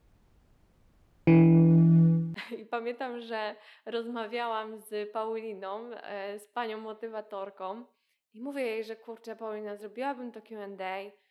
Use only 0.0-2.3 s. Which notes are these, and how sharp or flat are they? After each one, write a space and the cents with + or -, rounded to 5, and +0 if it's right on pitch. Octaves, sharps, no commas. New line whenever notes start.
E3 +0 D4 -45